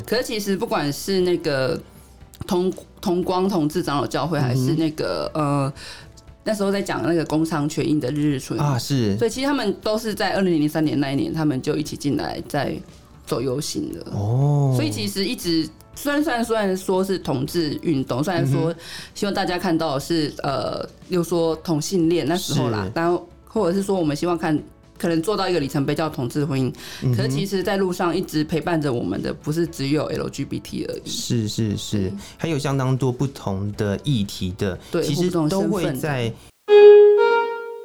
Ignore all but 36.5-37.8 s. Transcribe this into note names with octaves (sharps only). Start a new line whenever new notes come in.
G#4
A#4